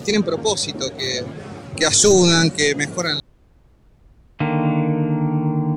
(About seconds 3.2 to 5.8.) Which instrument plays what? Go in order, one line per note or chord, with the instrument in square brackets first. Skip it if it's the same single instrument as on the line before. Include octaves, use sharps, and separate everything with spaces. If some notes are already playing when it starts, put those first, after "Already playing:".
[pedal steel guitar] D3 D#3 A#3